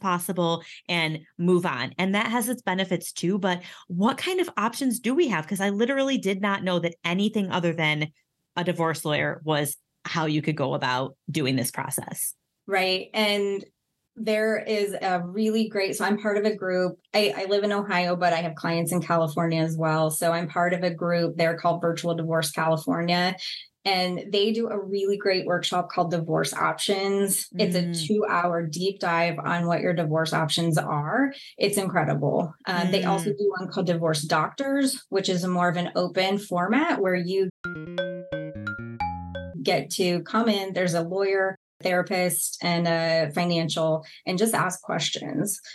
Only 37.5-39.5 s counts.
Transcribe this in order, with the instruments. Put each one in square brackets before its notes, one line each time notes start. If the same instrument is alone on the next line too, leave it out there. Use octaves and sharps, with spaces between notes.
[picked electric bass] F3 [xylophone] F6
[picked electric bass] D#3
F3
[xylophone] C#5
[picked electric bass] D#3 [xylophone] C#5
[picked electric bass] G#2
[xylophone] F6
[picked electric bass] A#2
[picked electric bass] F2 [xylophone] G#5
[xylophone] C#5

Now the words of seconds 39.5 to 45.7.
get to come in. There's a lawyer, therapist, and a financial, and just ask questions.